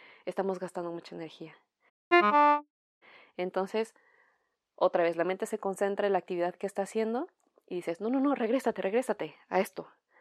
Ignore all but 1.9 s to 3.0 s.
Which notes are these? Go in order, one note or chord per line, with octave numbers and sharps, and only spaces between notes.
F4
G#3
D4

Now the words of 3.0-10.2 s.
Entonces, otra vez, la mente se concentra en la actividad que está haciendo y dices, no, no, no, regrésate, regrésate a esto.